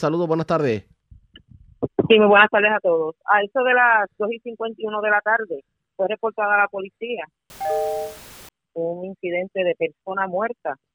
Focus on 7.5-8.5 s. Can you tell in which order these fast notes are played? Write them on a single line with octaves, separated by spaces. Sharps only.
G5 D#5 A4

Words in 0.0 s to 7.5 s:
Saludos, buenas tardes. Sí, muy buenas tardes a todos. A eso de las 2 y 51 de la tarde fue reportada a la policía